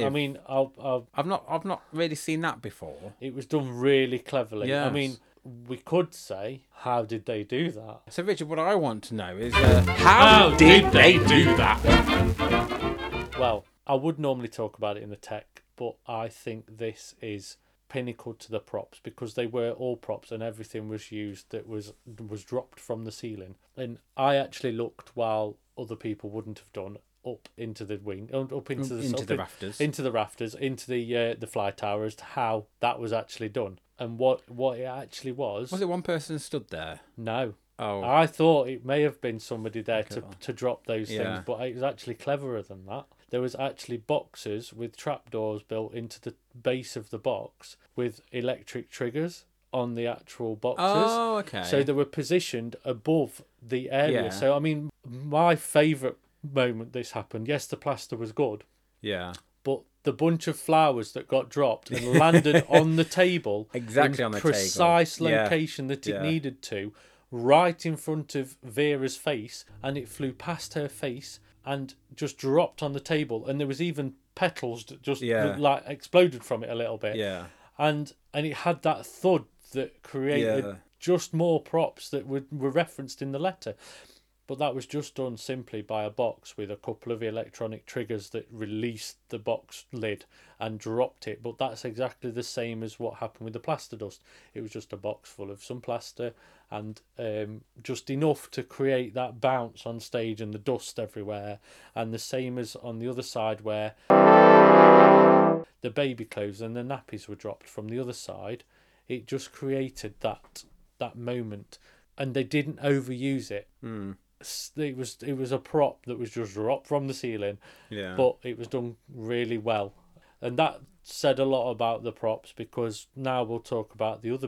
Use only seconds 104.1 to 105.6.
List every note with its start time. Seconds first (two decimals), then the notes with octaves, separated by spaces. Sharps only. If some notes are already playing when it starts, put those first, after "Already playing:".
Already playing: G2 E3 G3 C4
104.23 G4 A4
104.67 F#4 G#4
105.10 G4 A4